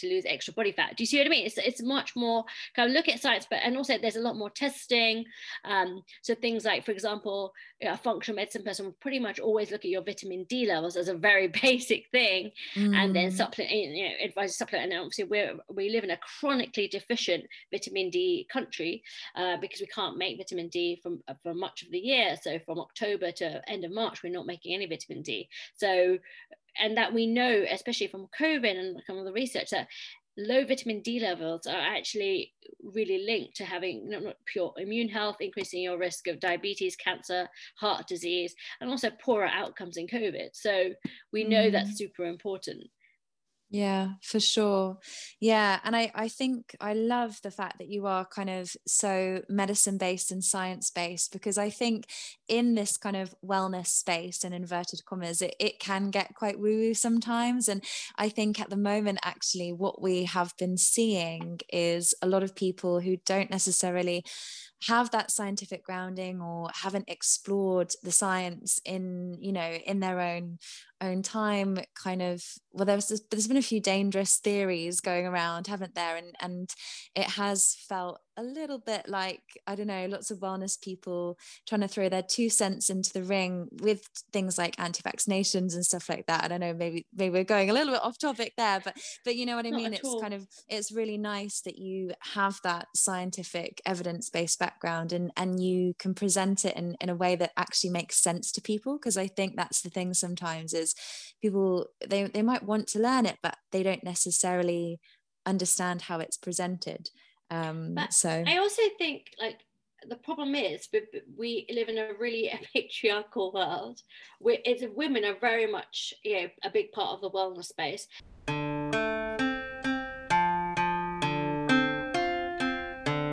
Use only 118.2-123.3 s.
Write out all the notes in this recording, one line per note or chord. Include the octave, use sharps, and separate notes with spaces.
D3
A3
C4
C4
F3
F3
D3
C4
F4
C4
D3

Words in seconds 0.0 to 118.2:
to lose extra body fat? Do you see what I mean? It's, it's much more kind of look at science, but and also there's a lot more testing. Um, so things like, for example, a functional medicine person will pretty much always look at your vitamin D levels as a very basic thing, mm. and then mm. supplement, you know, advise supplement. And obviously, we we live in a chronically deficient vitamin D country uh, because we can't make vitamin D from for much of the year. So from October to end of March, we're not making any vitamin D. So and that we know, especially from COVID and some of the research, that low vitamin D levels are actually really linked to having not, not pure immune health, increasing your risk of diabetes, cancer, heart disease, and also poorer outcomes in COVID. So we know mm. that's super important yeah for sure. Yeah and i i think i love the fact that you are kind of so medicine based and science based because i think in this kind of wellness space and in inverted commas it, it can get quite woo woo sometimes and i think at the moment actually what we have been seeing is a lot of people who don't necessarily have that scientific grounding or haven't explored the science in you know in their own own time kind of well there's there's been a few dangerous theories going around haven't there? And and it has felt a little bit like I don't know, lots of wellness people trying to throw their two cents into the ring with things like anti-vaccinations and stuff like that. I don't know, maybe maybe we're going a little bit off topic there, but but you know what I mean. It's all. kind of it's really nice that you have that scientific evidence-based background and and you can present it in in a way that actually makes sense to people because I think that's the thing sometimes is people they they might want to learn it but they don't necessarily understand how it's presented um, but so I also think like the problem is we live in a really patriarchal world where it's, women are very much you know a big part of the wellness space